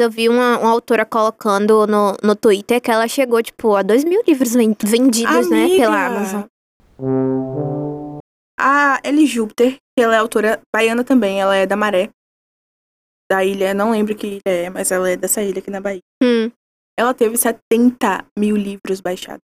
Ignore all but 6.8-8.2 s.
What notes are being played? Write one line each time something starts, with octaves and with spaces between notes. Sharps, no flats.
C3
D3